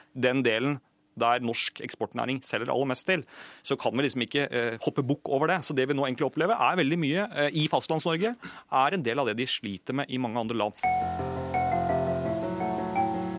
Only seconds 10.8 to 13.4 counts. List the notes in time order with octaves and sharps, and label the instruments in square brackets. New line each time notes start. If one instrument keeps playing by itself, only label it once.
[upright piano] F1 [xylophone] F#5
[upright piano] F1
C3
C3
[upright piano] F1 [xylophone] F#5
[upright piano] F3 [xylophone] F5
[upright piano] C3 [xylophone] E5
[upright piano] F3 [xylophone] E5
[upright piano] A2 [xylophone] E5
[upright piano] F#3
[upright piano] A3 [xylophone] F#5
[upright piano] F#3
[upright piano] A2 [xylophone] G5
[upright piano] F#3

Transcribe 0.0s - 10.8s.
Den delen der norsk eksportnæring selger aller mest til, så kan vi liksom ikke eh, hoppe bukk over det. Så det vi nå egentlig opplever, er veldig mye eh, i Fastlands-Norge, er en del av det de sliter med i mange andre land.